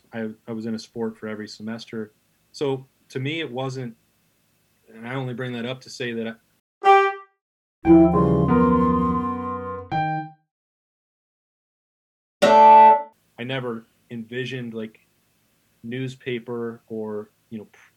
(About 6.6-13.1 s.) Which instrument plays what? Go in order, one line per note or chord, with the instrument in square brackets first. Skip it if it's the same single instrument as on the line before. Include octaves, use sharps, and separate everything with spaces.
[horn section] G4
[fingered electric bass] D#2 F3 [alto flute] E4 [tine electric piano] G5
[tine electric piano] C#3 E3 G3 [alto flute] C6
[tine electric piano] F#2 [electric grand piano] B3 A#4
[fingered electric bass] D#3 [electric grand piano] G5
[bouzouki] A3 D4 E5